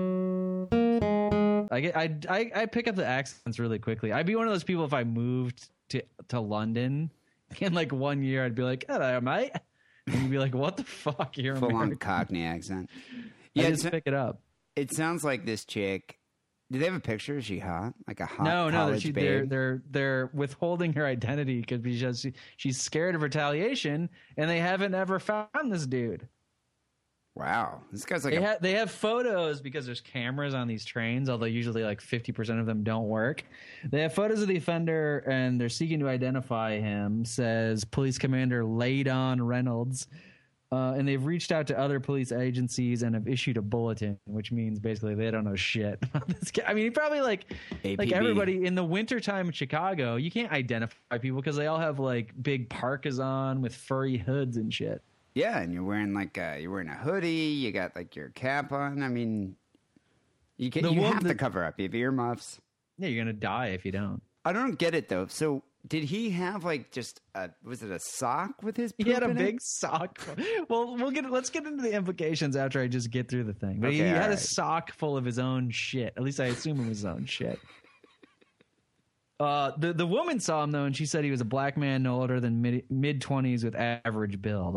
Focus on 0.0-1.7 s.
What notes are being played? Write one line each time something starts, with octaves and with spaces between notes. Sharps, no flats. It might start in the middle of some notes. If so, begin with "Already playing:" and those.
Already playing: F#3
A#3
G#3
G#3